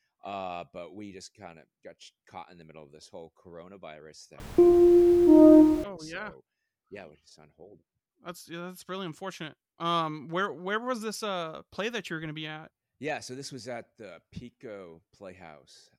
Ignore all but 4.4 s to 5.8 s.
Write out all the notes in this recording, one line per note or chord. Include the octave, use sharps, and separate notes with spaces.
F4
D#4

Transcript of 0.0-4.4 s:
uh, but we just kind of got caught in the middle of this whole coronavirus thing.